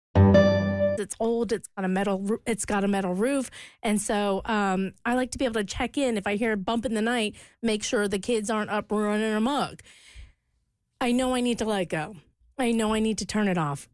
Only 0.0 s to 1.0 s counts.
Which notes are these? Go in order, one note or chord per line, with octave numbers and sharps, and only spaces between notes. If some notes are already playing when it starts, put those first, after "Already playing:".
G2
D5